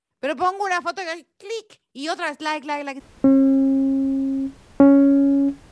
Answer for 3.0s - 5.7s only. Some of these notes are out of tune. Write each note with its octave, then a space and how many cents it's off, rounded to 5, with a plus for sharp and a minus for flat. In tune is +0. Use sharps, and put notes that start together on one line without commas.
C#4 -45
C#4 +5